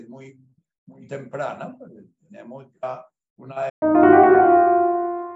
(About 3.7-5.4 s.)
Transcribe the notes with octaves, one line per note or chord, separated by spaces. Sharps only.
D#4
F4
F#4
G4
F#4
F4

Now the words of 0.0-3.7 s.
es muy, muy temprana. Pues, tenemos ya una